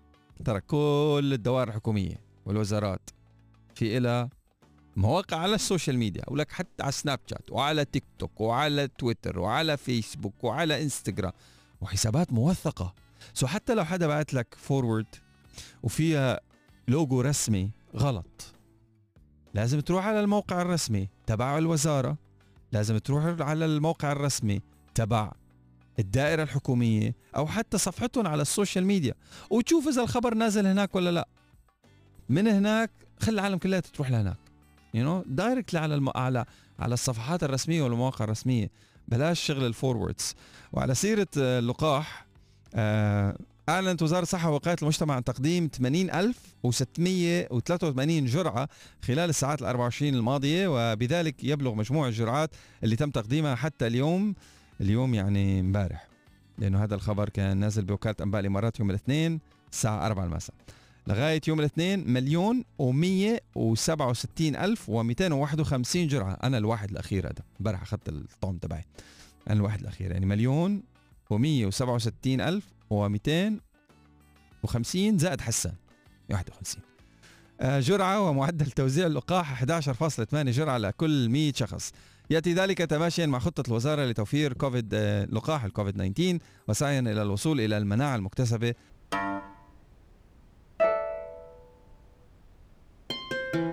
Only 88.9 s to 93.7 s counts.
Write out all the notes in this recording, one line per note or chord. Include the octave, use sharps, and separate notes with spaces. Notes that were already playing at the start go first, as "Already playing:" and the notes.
G2
A4 B4 D5 E5
C6
C5
E3